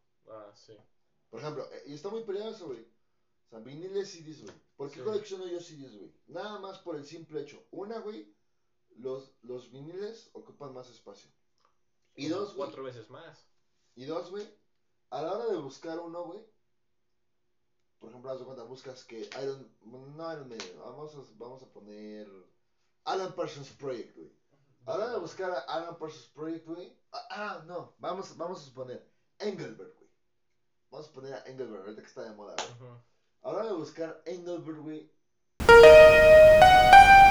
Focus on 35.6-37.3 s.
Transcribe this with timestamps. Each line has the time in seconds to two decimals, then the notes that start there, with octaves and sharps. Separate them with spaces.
35.69 A#4
35.83 D#5
36.62 F#5
36.93 G5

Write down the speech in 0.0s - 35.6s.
Ah, sí. Por ejemplo, eh, y está muy peleado eso, güey. O sea, viniles CDs, güey. ¿Por qué Sí. colecciono yo CDs, güey? Nada más por el simple hecho. Una, güey, los, los viniles ocupan más espacio. Y Como dos, güey. Cuatro veces más. Y dos, güey, a la hora de buscar uno, güey, por ejemplo, haz de cuenta, buscas que Iron, no Iron Maiden, vamos a, vamos a poner Alan Parsons Project, güey. A la hora de buscar a Alan Parsons Project, güey, ah, ah, no, vamos, vamos a suponer Engelbert, güey. Vamos a poner a Engelbert, ahorita que está de moda, güey. Ujú. A buscar Engelbert, güey,